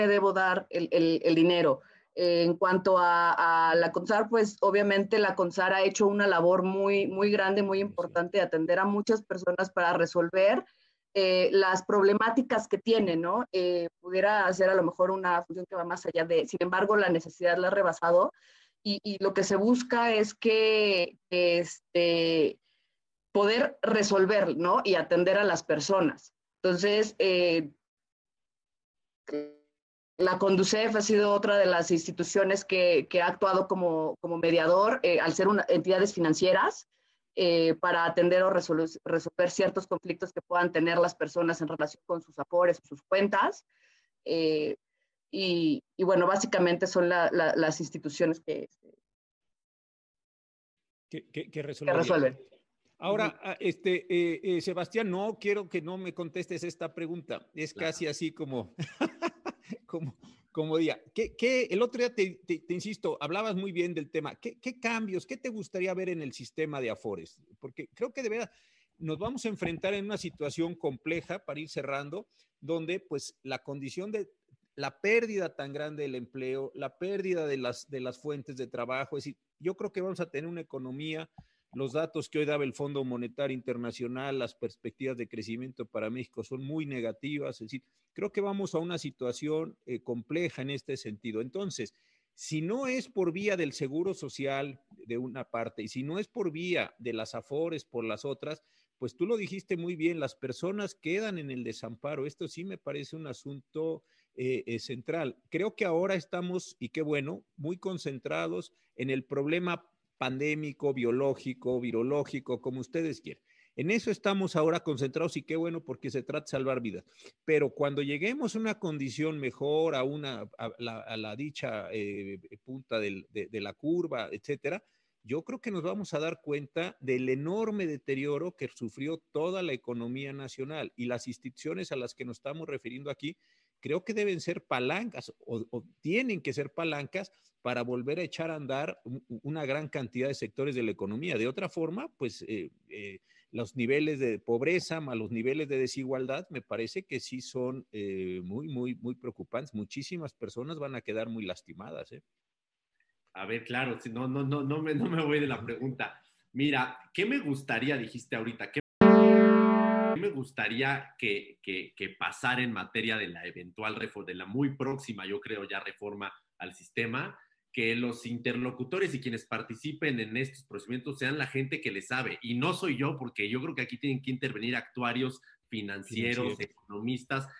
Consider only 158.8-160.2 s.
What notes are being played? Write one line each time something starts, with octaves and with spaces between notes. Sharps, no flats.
G3 A3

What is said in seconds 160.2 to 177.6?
me gustaría que, que, que pasara en materia de la eventual reforma, de la muy próxima, yo creo, ya reforma al sistema? que los interlocutores y quienes participen en estos procedimientos sean la gente que le sabe. Y no soy yo, porque yo creo que aquí tienen que intervenir actuarios financieros, economistas,